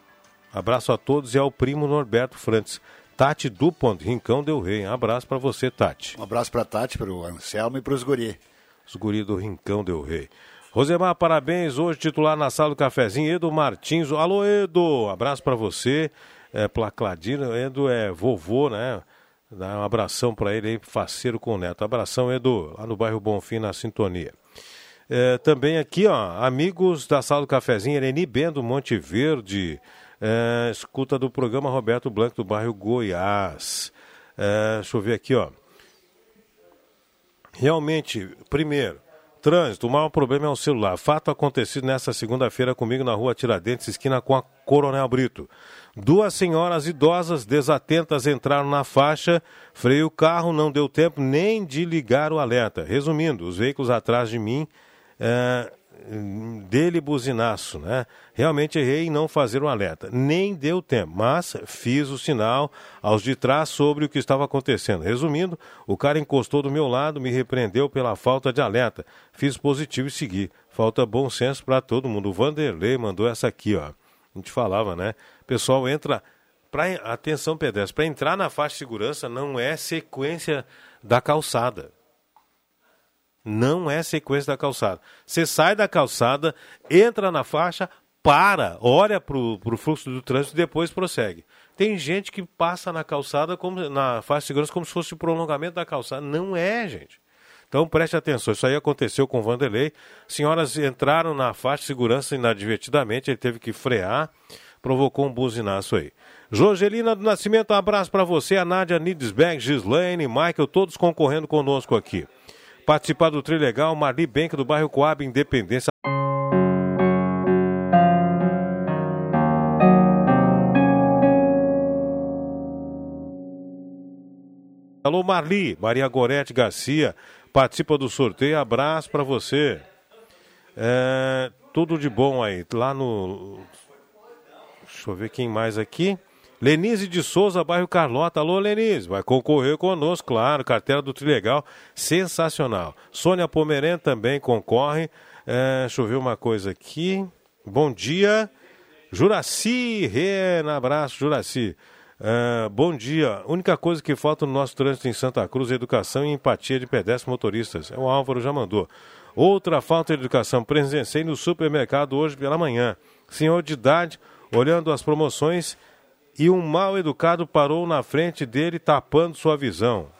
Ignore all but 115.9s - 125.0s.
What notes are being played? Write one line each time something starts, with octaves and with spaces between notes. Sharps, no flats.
C#3 C6
F#2
F#2 C#6
F#2
F3 F5
F#2
D#3
D#2
F#3 D#5
C3
C#4 G#5
C#4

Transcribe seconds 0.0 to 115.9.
Abraço a todos e ao primo Norberto Frantes. Tati Dupont, Rincão Del Rei. Um abraço para você, Tati. Um abraço para Tati, para o Anselmo e para os guri. Os guri do Rincão Del Rei. Rosemar, parabéns. Hoje titular na sala do cafezinho, Edo Martins. Alô, Edo. Abraço para você. É, Placladino, Edo é vovô, né? Dá um abração para ele aí, faceiro com o neto. Abração, Edo, lá no bairro Bonfim, na sintonia. É, também aqui, ó, amigos da sala do cafezinho, Ereni Bendo, Monte Verde. É, escuta do programa Roberto Blanco, do bairro Goiás. É, deixa eu ver aqui, ó. Realmente, primeiro, trânsito, o maior problema é o celular. Fato acontecido nesta segunda-feira comigo na rua Tiradentes, esquina com a Coronel Brito. Duas senhoras idosas desatentas entraram na faixa, freio o carro, não deu tempo nem de ligar o alerta. Resumindo, os veículos atrás de mim é, dele buzinaço, né? Realmente errei em não fazer o alerta. Nem deu tempo, mas fiz o sinal aos de trás sobre o que estava acontecendo. Resumindo, o cara encostou do meu lado, me repreendeu pela falta de alerta. Fiz positivo e segui. Falta bom senso para todo mundo. O Vanderlei mandou essa aqui, ó. A gente falava, né? Pessoal entra para atenção pedestre, para entrar na faixa de segurança não é sequência da calçada. Não é sequência da calçada. Você sai da calçada, entra na faixa, para, olha para o fluxo do trânsito e depois prossegue. Tem gente que passa na calçada, como, na faixa de segurança, como se fosse o prolongamento da calçada. Não é, gente. Então preste atenção, isso aí aconteceu com o Vanderlei. Senhoras entraram na faixa de segurança inadvertidamente, ele teve que frear, provocou um buzinaço aí. Jorgelina do Nascimento, um abraço para você, a Nádia Nidesberg, Gislaine, Michael, todos concorrendo conosco aqui. Participar do Trilegal, Marli Benck, do bairro Coab Independência.